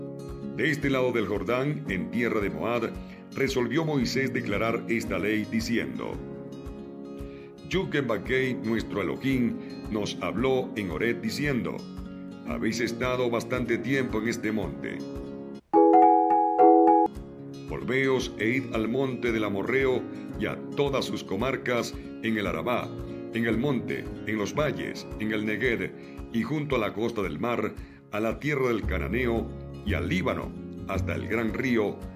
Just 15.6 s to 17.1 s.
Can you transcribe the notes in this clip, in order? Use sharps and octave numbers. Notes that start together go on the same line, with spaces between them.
E4 G#4 B4 G#5
F#5
G#5
G#5
E4 G#4 B4 F#5
G#5